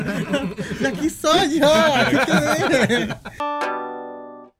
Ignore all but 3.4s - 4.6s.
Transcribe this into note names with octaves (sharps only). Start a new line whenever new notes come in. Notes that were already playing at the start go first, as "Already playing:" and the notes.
Already playing: D4
B2 G3 B3